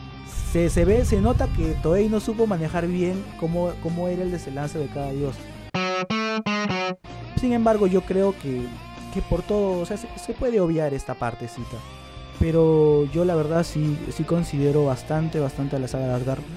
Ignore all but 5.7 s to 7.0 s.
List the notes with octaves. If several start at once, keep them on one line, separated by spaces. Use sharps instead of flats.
F#3
A3
G#3
F#3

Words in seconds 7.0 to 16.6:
Sin embargo, yo creo que, que por todo, o sea, se, se puede obviar esta partecita. Pero yo la verdad sí, sí considero bastante, bastante a la saga de Asgard.